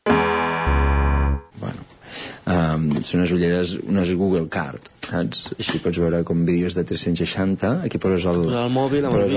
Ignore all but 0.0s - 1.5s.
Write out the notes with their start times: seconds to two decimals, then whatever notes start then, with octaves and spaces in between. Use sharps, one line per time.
0.06 E2 G#3
0.66 C#2